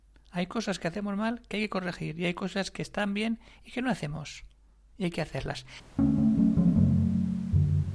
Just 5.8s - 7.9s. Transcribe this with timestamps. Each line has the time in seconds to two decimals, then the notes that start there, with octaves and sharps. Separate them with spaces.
5.99 D2 D3 A3 C#4
6.18 A3 C#4
6.37 F#3 A3
6.57 F3 G#3
6.67 B3
6.76 F#2 C#3 F#3 A3
7.53 F#2 D3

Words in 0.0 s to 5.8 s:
Hay cosas que hacemos mal que hay que corregir y hay cosas que están bien y que no hacemos. Y hay que hacerlas.